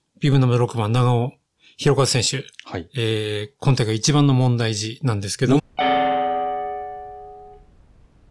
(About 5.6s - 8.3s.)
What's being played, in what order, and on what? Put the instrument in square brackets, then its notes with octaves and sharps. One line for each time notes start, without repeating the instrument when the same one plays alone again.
[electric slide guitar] G#4 D5 F#5